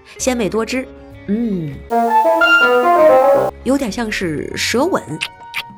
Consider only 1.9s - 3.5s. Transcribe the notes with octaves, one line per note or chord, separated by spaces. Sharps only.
A#3
A5
E4
F6
B3
F4
D#4
C4
C#4
C2